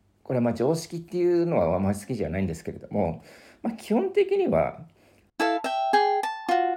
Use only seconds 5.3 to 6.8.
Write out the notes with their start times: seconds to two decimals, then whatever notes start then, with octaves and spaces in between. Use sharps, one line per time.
5.40 E4 A4 F5
5.64 E5 G5
5.93 G#4 G5
6.23 A5
6.49 F4 F#4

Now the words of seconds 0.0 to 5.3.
これはま常識っていうのはあまり好きじゃないんですけれども、まあ、基本的には、